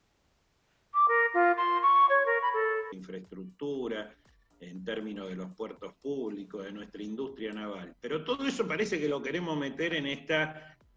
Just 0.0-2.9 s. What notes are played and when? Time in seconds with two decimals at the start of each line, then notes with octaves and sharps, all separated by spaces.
0.94 D6
1.08 A#4
1.34 F4
1.57 C6
1.82 C#6
2.09 C#5
2.26 A#4
2.42 B5
2.54 A4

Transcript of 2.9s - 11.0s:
infraestructura, en términos de los puertos públicos, de nuestra industria naval. Pero todo eso parece que lo queremos meter en esta